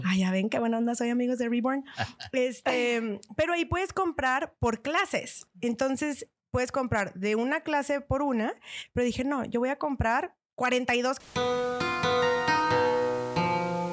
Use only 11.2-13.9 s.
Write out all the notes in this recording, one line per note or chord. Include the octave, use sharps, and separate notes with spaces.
B3
F4
B3
A#5
D#4
B2
F3